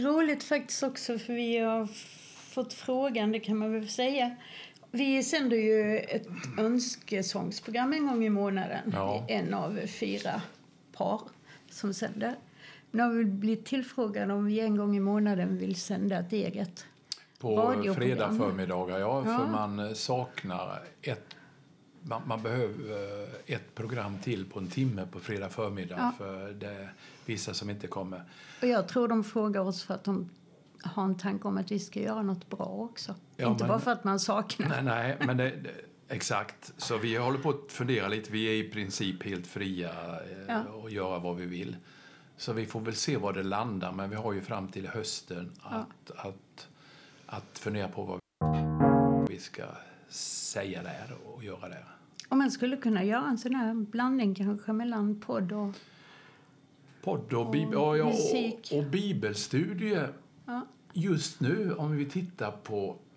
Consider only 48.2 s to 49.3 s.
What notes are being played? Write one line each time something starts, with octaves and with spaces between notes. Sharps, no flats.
D#2
C#3 A#3 C#4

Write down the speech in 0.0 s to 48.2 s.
roligt faktiskt också för vi har fått frågan, det kan man väl säga. Vi sänder ju ett önskesångsprogram en gång i månaden. Ja. En av fyra par som sänder. Nu har vi blivit tillfrågade om vi en gång i månaden vill sända ett eget på fredag förmiddagar, ja, ja, för man saknar ett man, man, behöver ett program till på en timme på fredag förmiddag ja. för det är vissa som inte kommer. Och jag tror de frågar oss för att de har en tanke om att vi ska göra något bra också. Ja, inte men, bara för att man saknar. Nej, nej men det, det, exakt. Så vi håller på att fundera lite. Vi är i princip helt fria eh, ja. och göra vad vi vill. Så vi får väl se var det landar. Men vi har ju fram till hösten att, att att fundera på vad